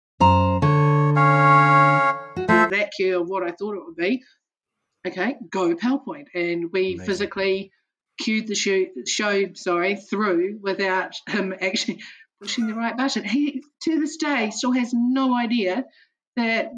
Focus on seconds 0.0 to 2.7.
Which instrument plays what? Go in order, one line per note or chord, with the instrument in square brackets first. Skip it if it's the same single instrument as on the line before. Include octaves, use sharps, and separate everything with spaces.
[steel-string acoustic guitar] F#2 C5 A#5
[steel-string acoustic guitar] D3 [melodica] C#5
[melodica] C#4 C#5 F5
[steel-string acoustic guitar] F#4
[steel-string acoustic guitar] A3 F4 [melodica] A4 C5 E5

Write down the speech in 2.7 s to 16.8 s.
that cue of what I thought it would be. Okay, go PowerPoint. And we Amazing. physically cued the show, show sorry, through without him actually pushing the right button. He, to this day, still has no idea that